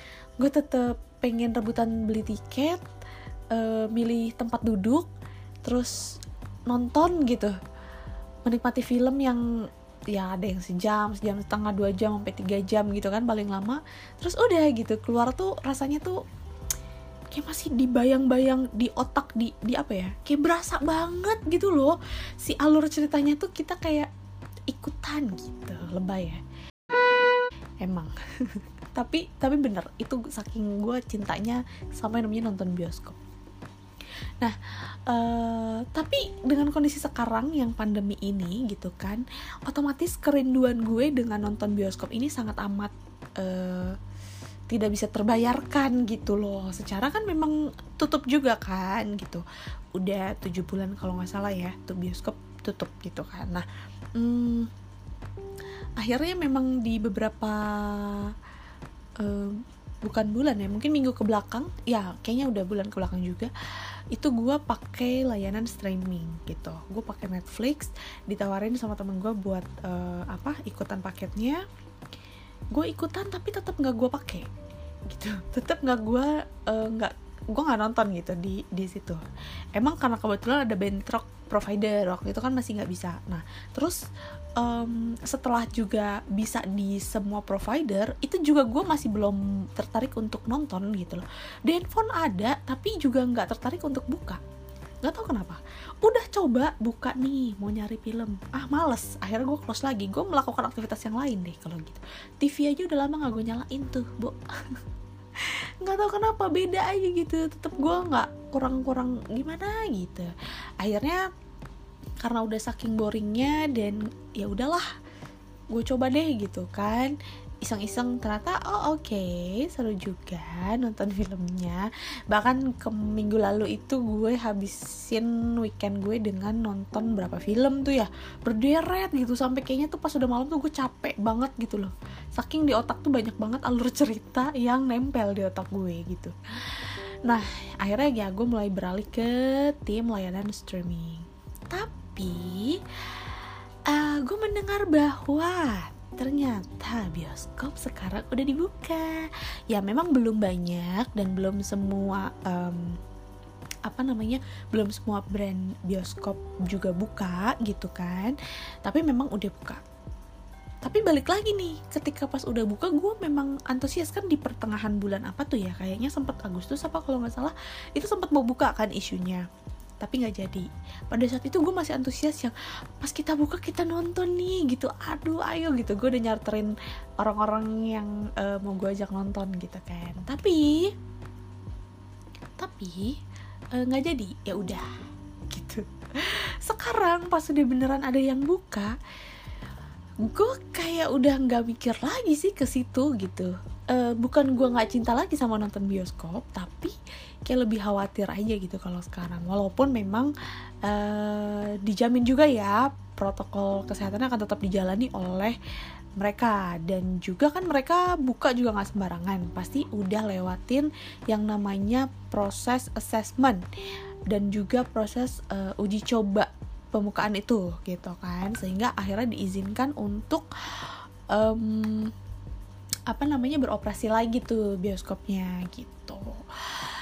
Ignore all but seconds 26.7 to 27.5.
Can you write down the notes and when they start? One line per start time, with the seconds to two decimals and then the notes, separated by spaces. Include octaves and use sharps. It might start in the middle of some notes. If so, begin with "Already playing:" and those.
26.92 B4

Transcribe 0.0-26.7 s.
Gue tetap pengen rebutan beli tiket uh, milih tempat duduk terus nonton gitu. Menikmati film yang ya ada yang sejam sejam setengah dua jam sampai tiga jam gitu kan paling lama. Terus udah gitu keluar tuh rasanya tuh kayak masih dibayang-bayang di otak di di apa ya kayak berasa banget gitu loh. Si alur ceritanya tuh kita kayak ikutan gitu lebay ya